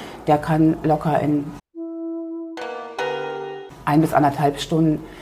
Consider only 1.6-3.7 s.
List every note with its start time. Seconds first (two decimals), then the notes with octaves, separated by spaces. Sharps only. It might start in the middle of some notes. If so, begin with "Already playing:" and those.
1.74 E4
2.57 B2 A#3
2.99 D3 B3 G4 G#4 A#4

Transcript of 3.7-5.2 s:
ein bis anderthalb Stunden